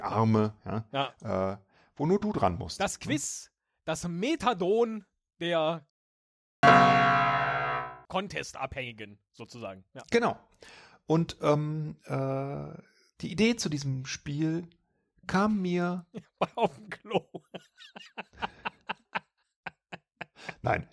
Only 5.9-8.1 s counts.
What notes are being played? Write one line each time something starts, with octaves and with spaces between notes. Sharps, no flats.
B1 C#3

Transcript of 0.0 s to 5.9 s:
Arme, ja, Ja. äh, wo nur du dran musst. Das Quiz, das Methadon der